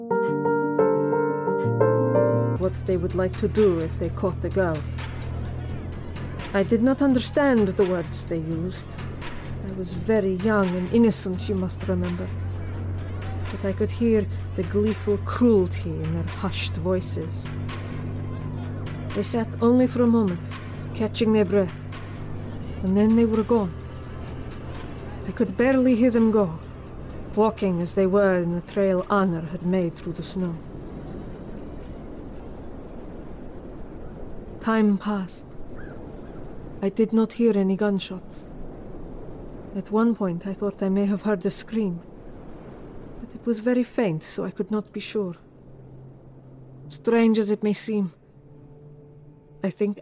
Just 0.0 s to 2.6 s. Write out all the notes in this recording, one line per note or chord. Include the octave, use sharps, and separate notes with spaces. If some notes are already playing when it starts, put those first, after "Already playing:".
Already playing: A#3
G3 A#4
D3
D3 A#4
D4
G3 A4 C5
D3
D3 A#4
D4
G3 A#4
A#2
D#4 A4 C5
C4
G3 A#4 D5
A#2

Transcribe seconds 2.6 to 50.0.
what they would like to do if they caught the girl. I did not understand the words they used. I was very young and innocent, you must remember. But I could hear the gleeful cruelty in their hushed voices. They sat only for a moment, catching their breath, and then they were gone. I could barely hear them go, walking as they were in the trail Anna had made through the snow. Time passed. I did not hear any gunshots. At one point, I thought I may have heard a scream, but it was very faint, so I could not be sure. Strange as it may seem, I think